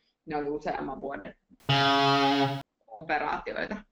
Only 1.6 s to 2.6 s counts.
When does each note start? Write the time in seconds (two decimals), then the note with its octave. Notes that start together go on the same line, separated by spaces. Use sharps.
1.69 C#3